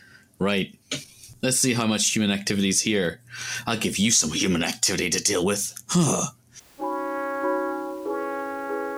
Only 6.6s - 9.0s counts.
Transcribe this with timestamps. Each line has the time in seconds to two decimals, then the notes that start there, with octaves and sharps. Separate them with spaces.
6.80 C#4 D#4 F#4 C#5 G#5 B5
7.42 D#4 F#4 C#5 G#5 B5
8.05 C#4 E4 G#4 B4
8.68 E4 G#4 B4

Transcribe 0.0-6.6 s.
Right. Let's see how much human activity is here. I'll give you some human activity to deal with. Huh.